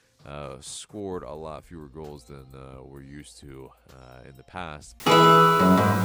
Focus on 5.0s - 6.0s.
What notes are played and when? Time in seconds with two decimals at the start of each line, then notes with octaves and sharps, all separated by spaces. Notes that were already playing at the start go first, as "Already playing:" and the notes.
5.06 E3 G#4 B4 E5
5.59 F#2
5.77 G#2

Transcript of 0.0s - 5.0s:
uh, scored a lot fewer goals than uh, we're used to uh, in the past,